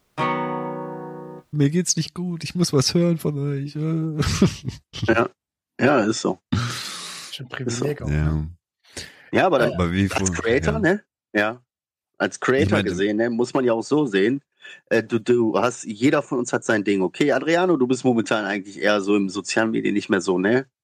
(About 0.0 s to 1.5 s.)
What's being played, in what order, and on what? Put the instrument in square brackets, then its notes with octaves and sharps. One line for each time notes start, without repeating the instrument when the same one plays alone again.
[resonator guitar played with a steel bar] D#3 F#3 B3 C#5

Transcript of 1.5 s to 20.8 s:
Mir geht's nicht gut, ich muss was hören von euch. Äh. Ja, ist so. Schon ein Privileg auch. ne? ja. Ja, aber dann Aber wie als Creator, ja. ne? Ja. Als Creator Ich meine, gesehen, ne, muss man ja auch so sehen. Äh, du, du hast, jeder von uns hat sein Ding. Okay, Adriano, du bist momentan eigentlich eher so im sozialen Medien nicht mehr so, ne?